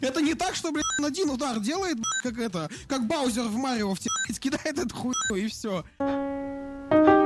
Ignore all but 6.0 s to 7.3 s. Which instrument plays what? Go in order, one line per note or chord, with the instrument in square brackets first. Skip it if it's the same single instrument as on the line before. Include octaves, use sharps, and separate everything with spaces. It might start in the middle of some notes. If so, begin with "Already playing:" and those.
Already playing: [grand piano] C#4
D#4
G4